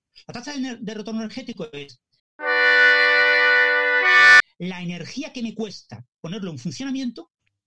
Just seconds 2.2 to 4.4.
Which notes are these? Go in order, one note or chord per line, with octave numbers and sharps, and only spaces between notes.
D4 F#4 B4 D5
F#4 B4 D5